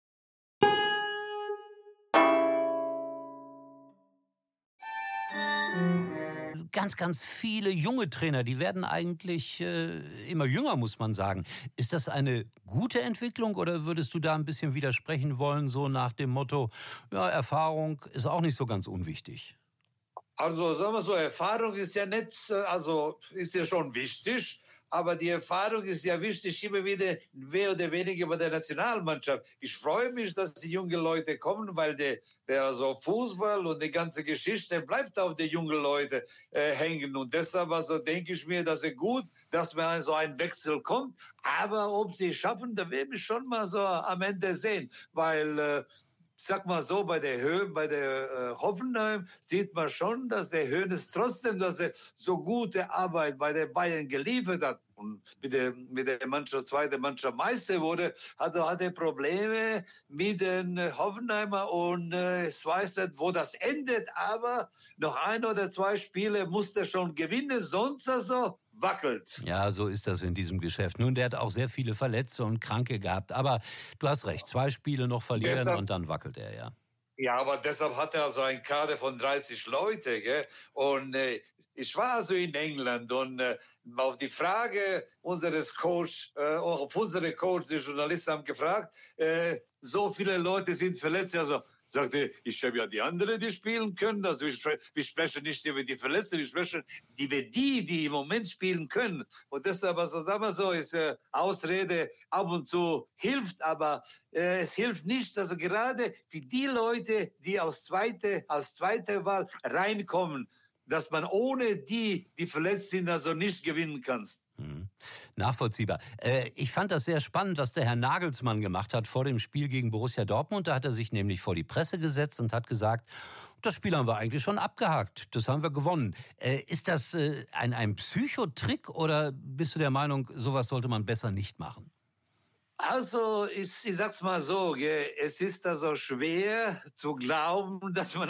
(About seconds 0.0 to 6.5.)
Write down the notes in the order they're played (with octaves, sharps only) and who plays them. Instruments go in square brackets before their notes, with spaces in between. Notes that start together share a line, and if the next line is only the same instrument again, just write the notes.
[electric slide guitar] G#4
[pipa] C#3 G3 E4
[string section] G5 A5
G#3 D4 A6 A#6
F3 F#4
C3 D#3